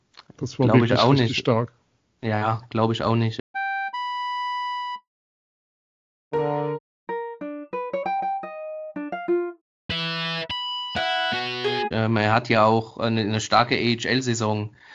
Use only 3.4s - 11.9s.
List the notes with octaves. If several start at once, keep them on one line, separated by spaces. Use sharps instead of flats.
G5
B5
D3 A#4
A#4
D4
B4
C#5
G5
G5
D#5
D4
F5
F4
B4 E5
B5
E4 F#5
B3 F#4
G#4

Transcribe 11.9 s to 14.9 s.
Ähm, er hat ja auch eine, eine starke AHL-Saison